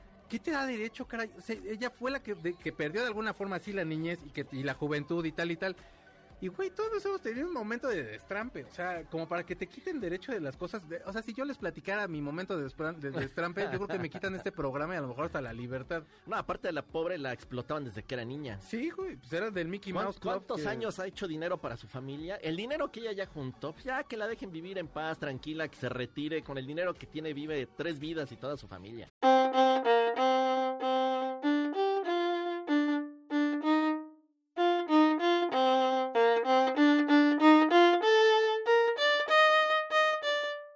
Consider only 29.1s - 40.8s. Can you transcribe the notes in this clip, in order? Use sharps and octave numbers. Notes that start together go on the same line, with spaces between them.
C4
C4
A#3
C4
C4
D4
G4
F4
D4
D4
D#4
F4
D#4
F4
C4
A#3
C4
D4
D4
D#4
F4
A4
A#4
D5
D#5
D#5
D5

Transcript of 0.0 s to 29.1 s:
¿qué te da derecho, caray? O sea, ella fue la que, de- que perdió de alguna forma así la niñez y que y la juventud y tal y tal. Y güey, todos hemos tenido un momento de destrampe, o sea, como para que te quiten derecho de las cosas. de- o sea, si yo les platicara mi momento de, de destrampe, yo creo que me quitan este programa y a lo mejor hasta la libertad. No, aparte de la pobre la explotaban desde que era niña. Sí, güey, pues era del Mickey ¿Cuán- Mouse Club. ¿Cuántos que- años ha hecho dinero para su familia? El dinero que ella ya juntó, pues ya que la dejen vivir en paz, tranquila, que se retire. Con el dinero que tiene vive tres vidas y toda su familia.